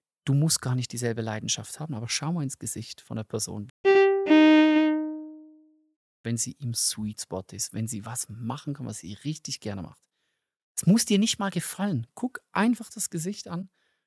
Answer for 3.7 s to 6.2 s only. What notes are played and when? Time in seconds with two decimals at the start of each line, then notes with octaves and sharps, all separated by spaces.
3.85 G4
4.28 D#4